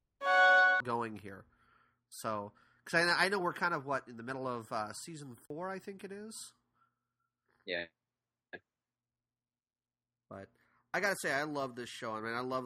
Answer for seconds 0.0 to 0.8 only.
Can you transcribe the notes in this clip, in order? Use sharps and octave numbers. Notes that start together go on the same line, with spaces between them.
C#5 F#5